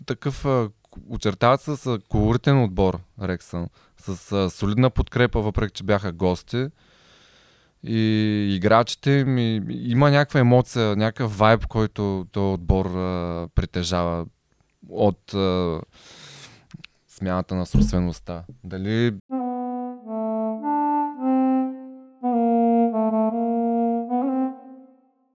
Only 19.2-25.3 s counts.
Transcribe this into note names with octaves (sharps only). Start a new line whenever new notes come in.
C4
B3
A3
D4
C4
B3
A#3
A3
A3
A#3
B3
C#4
C4